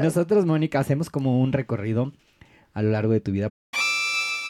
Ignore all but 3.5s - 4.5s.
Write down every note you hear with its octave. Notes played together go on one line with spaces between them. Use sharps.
D6 E6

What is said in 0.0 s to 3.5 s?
Nosotros, Mónica, hacemos como un recorrido a lo largo de tu vida.